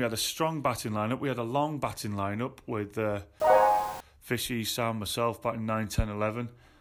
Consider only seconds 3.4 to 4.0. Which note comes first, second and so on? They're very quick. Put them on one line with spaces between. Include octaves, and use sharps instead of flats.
D#5 A#5 F#5 C5 G#5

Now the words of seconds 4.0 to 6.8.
Fishy, Sam, myself batting 9, 10, 11,